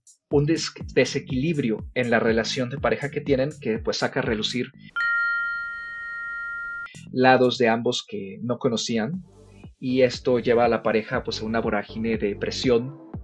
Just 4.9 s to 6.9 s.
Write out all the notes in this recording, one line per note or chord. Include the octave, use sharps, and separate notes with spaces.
F6 A#6